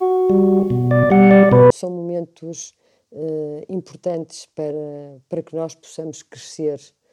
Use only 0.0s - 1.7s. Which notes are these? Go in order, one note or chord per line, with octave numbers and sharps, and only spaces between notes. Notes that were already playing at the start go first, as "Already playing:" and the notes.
Already playing: F#4
G3
B2
D5
G3 F#5
D5
B2 B4